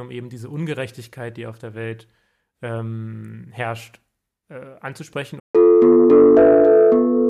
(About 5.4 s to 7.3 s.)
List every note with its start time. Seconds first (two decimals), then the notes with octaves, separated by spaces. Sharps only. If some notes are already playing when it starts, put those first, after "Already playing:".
5.55 F4 A4
5.82 B3 F4
6.10 D4 A4
6.37 B4 E5
6.65 A4
6.92 B3